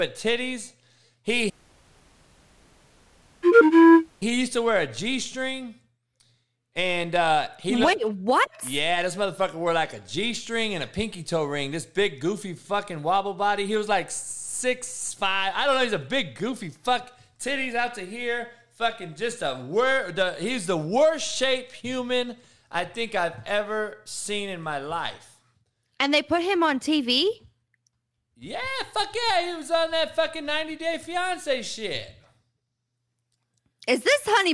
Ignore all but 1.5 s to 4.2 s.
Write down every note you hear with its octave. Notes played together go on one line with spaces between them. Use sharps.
F4
A#4
D#4
E4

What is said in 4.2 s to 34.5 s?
he used to wear a G string, and uh, he looked, wait, what? Yeah, this motherfucker wore like a G string and a pinky toe ring. This big goofy fucking wobble body. He was like six five. I don't know. He's a big goofy fuck. Titties out to here. Fucking just a word. He's the worst shaped human I think I've ever seen in my life. And they put him on TV? Yeah, fuck yeah. He was on that fucking 90 Day Fiance shit. Is this Honey